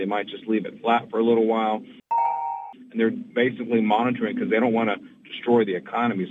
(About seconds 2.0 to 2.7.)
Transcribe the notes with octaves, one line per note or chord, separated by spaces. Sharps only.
A#5
G5
G#5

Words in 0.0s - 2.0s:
They might just leave it flat for a little while